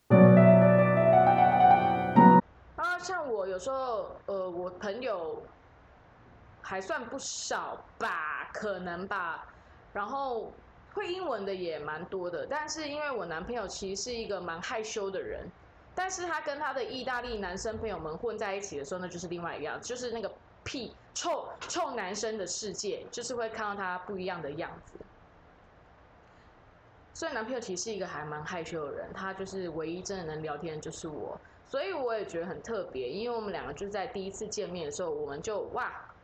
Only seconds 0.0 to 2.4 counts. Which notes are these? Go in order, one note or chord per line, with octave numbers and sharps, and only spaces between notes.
B2 F#3 C#4 D5
E5
D5
D5
E5
F#5
G5
F#5
G5
F#5
G5
C#3 F#3 B3 A#5